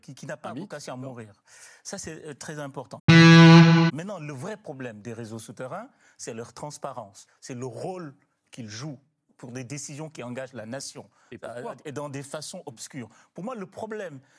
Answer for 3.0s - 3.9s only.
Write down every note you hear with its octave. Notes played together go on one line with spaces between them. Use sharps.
E3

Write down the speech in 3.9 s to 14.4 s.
Maintenant, le vrai problème des réseaux souterrains, c'est leur transparence, c'est le rôle qu'ils jouent pour des décisions qui engagent la nation Et Euh, et dans des façons obscures. Pour moi, le problème